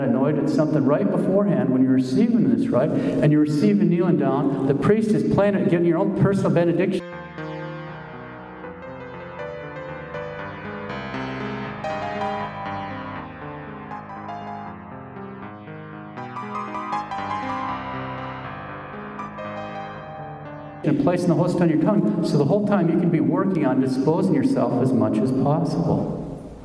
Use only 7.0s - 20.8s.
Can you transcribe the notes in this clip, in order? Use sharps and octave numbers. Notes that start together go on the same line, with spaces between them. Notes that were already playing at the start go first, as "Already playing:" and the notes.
Already playing: F3 C5
D#2
D#3
D#2
B1
B2
B1
F2 B4
C5
C3
B4
F2
C5
D#2 B4 D5
D3
C5
D#2
G#1 B4 D5
G2
G#3
C2
C3
G#3
G#1
D#5 G5
G2
F5 G#5
G#3
G5 B5
G#1
G2
C4
D#2
D3
G#3
G#1 G#5 C6
G5 B5
G#2
F5 G#5
G#3
F5 G#5
F2
C3
G3
G#2
D#3
G#2
B2 G5 B5
B5 D6
G#3
C6 D#6
D#4
B5 D6
G#1 G#5 C6
G5 B5
G2
G#5 C6
C4
B5 D6
C2
C3
C4
G1
G2
G#3
G#1 B5 D6
C5 D#5
G#2
D#5 G5
G#1
D#5 G5
D2
D3
D4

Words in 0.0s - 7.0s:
annoyed at something right beforehand when you're receiving this, right? And you're receiving kneeling down. The priest is planning, getting your own personal benediction